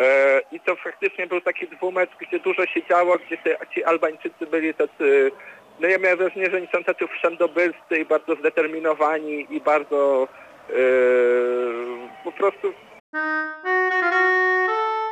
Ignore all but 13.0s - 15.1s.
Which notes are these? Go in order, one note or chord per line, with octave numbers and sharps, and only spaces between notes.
D#4
F#4
F#4
F4
F#4
A4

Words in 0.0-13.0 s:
I to faktycznie był taki dwumecz, gdzie dużo się działo, gdzie ci Albańczycy byli tacy no ja miałem wrażenie, że oni są tacy wszędobylscy i bardzo zdeterminowani i bardzo yy, po prostu